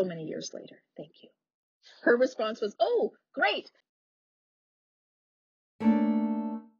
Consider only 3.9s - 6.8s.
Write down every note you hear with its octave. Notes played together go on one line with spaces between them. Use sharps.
A3 A#3 C#4 D4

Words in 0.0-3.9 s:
many years later. Thank you. Her response was, Oh, great.